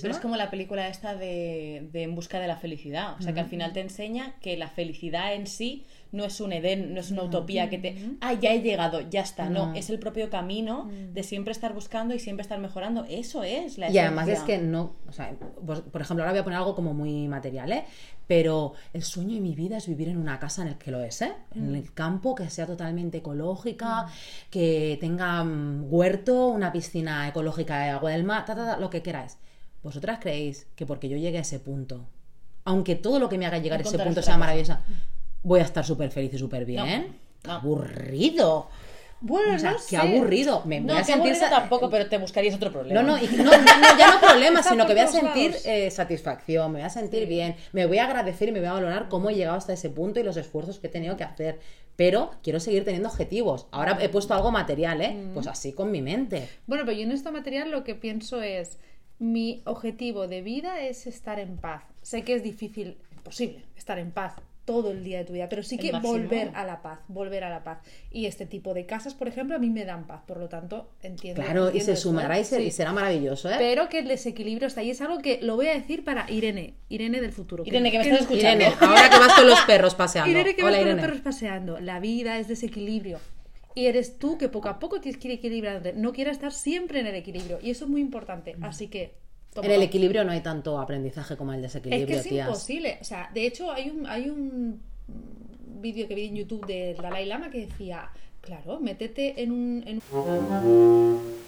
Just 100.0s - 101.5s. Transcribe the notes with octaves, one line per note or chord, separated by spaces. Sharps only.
C#3
F3
G2
G3
A#2